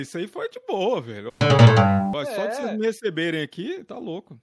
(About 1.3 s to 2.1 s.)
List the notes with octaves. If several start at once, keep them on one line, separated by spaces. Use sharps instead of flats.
D3
C#3
A#2
A2
G2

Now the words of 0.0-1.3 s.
Isso aí foi de boa, velho.